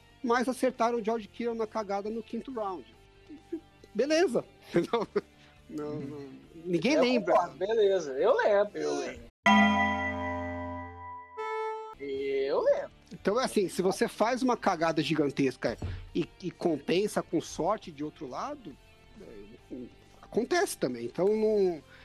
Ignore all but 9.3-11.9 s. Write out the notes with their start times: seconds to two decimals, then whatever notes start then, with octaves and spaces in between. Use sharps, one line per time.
9.46 F2 G#3 F5 G5 B5 B6
11.38 A4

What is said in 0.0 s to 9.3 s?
mas acertaram o George Kittle na cagada no quinto round beleza. Não, não, ninguém eu lembra. Concordo, beleza, eu lembro, eu lembro.